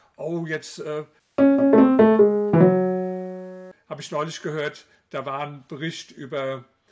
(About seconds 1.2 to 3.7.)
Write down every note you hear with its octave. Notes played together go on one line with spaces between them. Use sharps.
C#4
C#4
A3
C4
A3
G#3
E3
F#3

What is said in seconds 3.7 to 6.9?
habe ich neulich gehört, da war ein Bericht über,